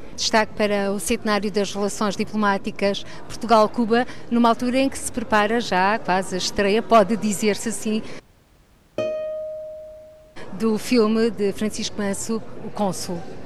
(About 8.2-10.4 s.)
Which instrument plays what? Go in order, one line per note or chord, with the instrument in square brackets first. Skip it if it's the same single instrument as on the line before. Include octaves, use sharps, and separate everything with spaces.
[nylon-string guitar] D#5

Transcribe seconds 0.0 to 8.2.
Destaque para o centenário das relações diplomáticas Portugal-Cuba, numa altura em que se prepara já quase a estreia, pode dizer-se assim,